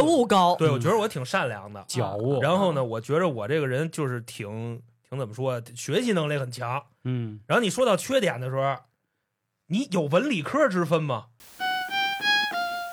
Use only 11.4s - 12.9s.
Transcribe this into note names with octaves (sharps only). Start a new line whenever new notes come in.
F#5
G5
G#5
F5